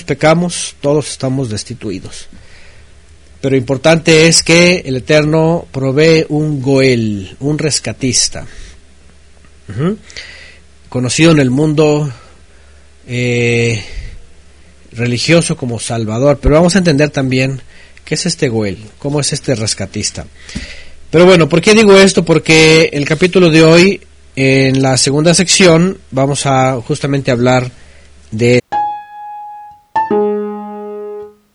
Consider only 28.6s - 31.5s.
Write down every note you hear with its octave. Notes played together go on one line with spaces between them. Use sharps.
G#5
A5
G#3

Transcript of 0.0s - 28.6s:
pecamos, todos estamos destituidos. Pero importante es que el Eterno provee un Goel, un rescatista, conocido en el mundo eh, religioso como Salvador. Pero vamos a entender también ¿Qué es este Goel? ¿Cómo es este rescatista? Pero bueno, ¿por qué digo esto? Porque el capítulo de hoy, en la segunda sección, vamos a justamente hablar de